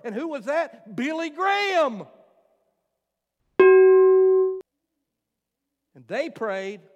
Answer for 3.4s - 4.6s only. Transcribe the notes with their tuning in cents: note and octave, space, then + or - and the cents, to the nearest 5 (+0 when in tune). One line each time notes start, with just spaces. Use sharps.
F#4 +35